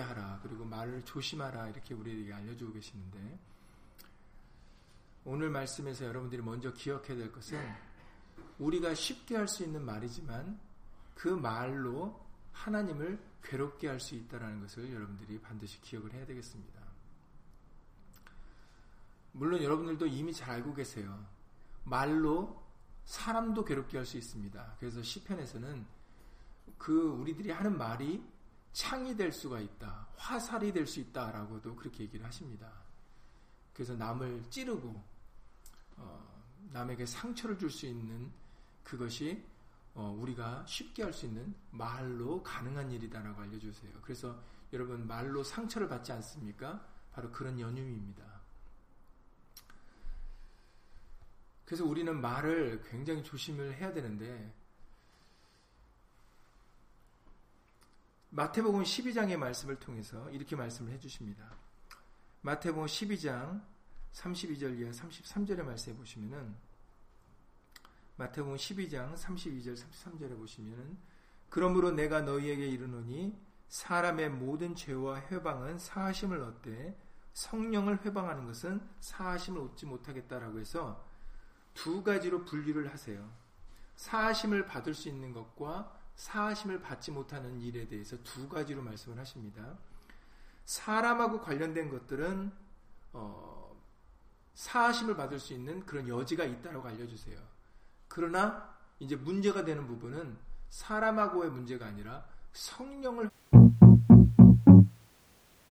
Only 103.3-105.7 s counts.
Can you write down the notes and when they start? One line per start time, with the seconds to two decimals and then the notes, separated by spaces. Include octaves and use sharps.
103.53 B1 A#2 F#3 A#3
103.82 B1 A#2 F#3 A#3
104.10 B1 A#2 F#3 A#3
104.39 B1 A#2 F#3 A#3
104.67 G#2 F#3 C#4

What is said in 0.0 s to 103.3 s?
하라 그리고 말을 조심하라 이렇게 우리에게 알려주고 계시는데 오늘 말씀에서 여러분들이 먼저 기억해야 될 것은 우리가 쉽게 할수 있는 말이지만 그 말로 하나님을 괴롭게 할수 있다는 것을 여러분들이 반드시 기억을 해야 되겠습니다. 물론 여러분들도 이미 잘 알고 계세요. 말로 사람도 괴롭게 할수 있습니다. 그래서 시편에서는 그 우리들이 하는 말이 창이 될 수가 있다. 화살이 될수 있다라고도 그렇게 얘기를 하십니다. 그래서 남을 찌르고 어, 남에게 상처를 줄수 있는 그것이 어, 우리가 쉽게 할수 있는 말로 가능한 일이다라고 알려주세요. 그래서 여러분 말로 상처를 받지 않습니까? 바로 그런 연유입니다. 그래서 우리는 말을 굉장히 조심을 해야 되는데 마태복음 12장의 말씀을 통해서 이렇게 말씀을 해주십니다. 마태복음 12장 32절 이하 33절의 말씀에 보시면은 마태복음 12장 32절 33절에 보시면은 그러므로 내가 너희에게 이르노니 사람의 모든 죄와 회방은 사하심을 얻되 성령을 회방하는 것은 사하심을 얻지 못하겠다라고 해서 두 가지로 분류를 하세요. 사하심을 받을 수 있는 것과 사하심을 받지 못하는 일에 대해서 두 가지로 말씀을 하십니다. 사람하고 관련된 것들은 어, 사하심을 받을 수 있는 그런 여지가 있다고 알려주세요. 그러나 이제 문제가 되는 부분은 사람하고의 문제가 아니라 성령을